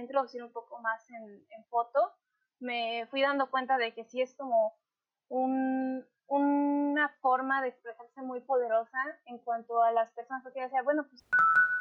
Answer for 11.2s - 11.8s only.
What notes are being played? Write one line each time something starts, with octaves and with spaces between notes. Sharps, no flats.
F#6
E6
F#6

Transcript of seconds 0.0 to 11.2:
introducir un poco más en, foto, me fui dando cuenta de que sí es como una forma de expresarse muy poderosa en cuanto a las personas, porque decía, bueno, pues